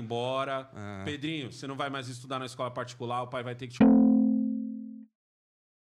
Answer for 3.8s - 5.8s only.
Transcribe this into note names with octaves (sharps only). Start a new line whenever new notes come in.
A3 C4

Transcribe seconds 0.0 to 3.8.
embora, Ah. Pedrinho, você não vai mais estudar na escola particular, o pai vai ter que te